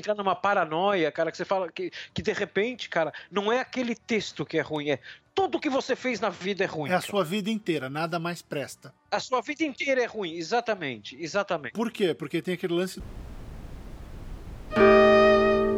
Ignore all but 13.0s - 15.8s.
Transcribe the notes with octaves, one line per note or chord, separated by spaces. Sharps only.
A2 G4 D#5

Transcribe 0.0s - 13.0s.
a entrar numa paranoia, cara, que você fala que, que de repente, cara, não é aquele texto que é ruim, é tudo que você fez na vida é ruim. É a sua vida inteira, nada mais presta. A sua vida inteira é ruim, exatamente, exatamente. Por quê? Porque tem aquele lance